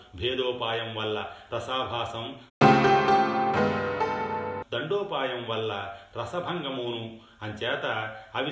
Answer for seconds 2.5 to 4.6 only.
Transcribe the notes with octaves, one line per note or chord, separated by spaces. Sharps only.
C#2 C#3 F3 A3 C4 G4
G4
G4
G2 D#3 G#3 B3
A4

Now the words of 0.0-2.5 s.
భేదోపాయం వల్ల రసాభాసం